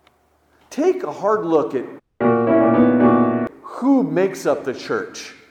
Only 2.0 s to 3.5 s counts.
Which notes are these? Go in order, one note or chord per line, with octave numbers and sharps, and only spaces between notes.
A#2 F#4 A#4
C#4 E4
A#2
B3 D#4
A#2 D#4 F#4